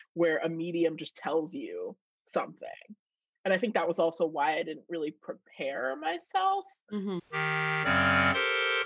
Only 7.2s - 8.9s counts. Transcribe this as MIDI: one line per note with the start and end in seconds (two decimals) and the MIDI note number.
7.32 7.83 51
7.32 7.83 67
7.84 8.31 42
7.84 8.31 49
7.84 8.31 54
7.84 8.31 60
7.84 8.31 74
7.84 8.31 89
8.34 8.82 67
8.34 8.82 69
8.34 8.82 70
8.34 8.82 72
8.34 8.82 84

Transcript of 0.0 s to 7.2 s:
where a medium just tells you something. And I think that was also why I didn't really prepare myself mm-hmm.